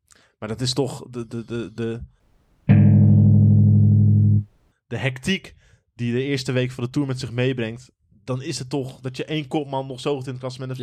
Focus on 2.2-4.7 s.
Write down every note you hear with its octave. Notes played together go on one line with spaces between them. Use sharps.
G#2 D3 G3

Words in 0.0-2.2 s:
Maar dat is toch de, de, de, de,